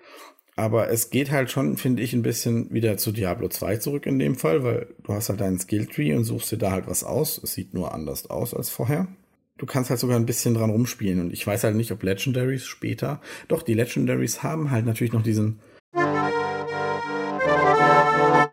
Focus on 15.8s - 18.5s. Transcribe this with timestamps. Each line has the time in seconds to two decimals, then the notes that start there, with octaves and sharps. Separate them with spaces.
15.95 G2 D3 F4
16.13 A4
16.22 A#4
16.31 G2 D3
16.66 G2 D3 A#4
17.02 G2 D3
17.37 E2 C5
17.41 D3 D5
17.55 C5
17.64 G4
17.73 E2 D3 A4
18.08 E2 D3
18.33 A4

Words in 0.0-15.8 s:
Aber es geht halt schon, finde ich, ein bisschen wieder zu Diablo 2 zurück in dem Fall, weil du hast halt deinen Skilltree und suchst dir da halt was aus. Es sieht nur anders aus als vorher. Du kannst halt sogar ein bisschen dran rumspielen und ich weiß halt nicht, ob Legendaries später, doch die Legendaries haben halt natürlich noch diesen